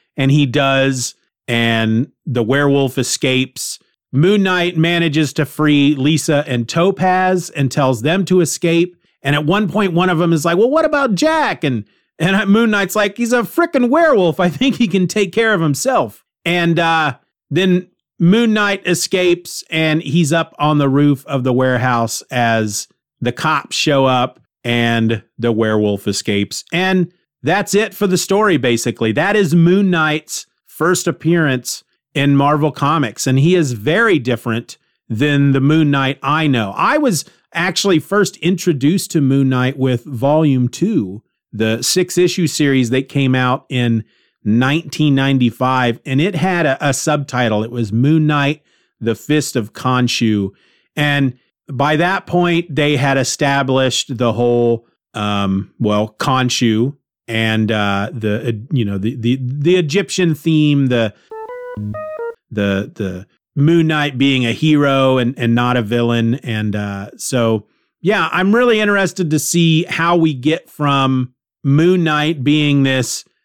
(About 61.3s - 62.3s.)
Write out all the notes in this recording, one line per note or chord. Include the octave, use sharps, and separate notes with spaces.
A4
B4
G#2
D#5
A#4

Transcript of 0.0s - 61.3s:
and he does, and the werewolf escapes. Moon Knight manages to free Lisa and Topaz and tells them to escape. And at one point, one of them is like, Well, what about Jack? And and Moon Knight's like, he's a freaking werewolf. I think he can take care of himself. And uh, then Moon Knight escapes and he's up on the roof of the warehouse as the cops show up and the werewolf escapes. And that's it for the story, basically. That is Moon Knight's first appearance in Marvel Comics. And he is very different than the Moon Knight I know. I was actually first introduced to Moon Knight with Volume 2 the six issue series that came out in 1995, and it had a, a subtitle. It was Moon Knight, The Fist of Khonshu. And by that point, they had established the whole, um, well, Khonshu and uh, the uh, you know the the the Egyptian theme, the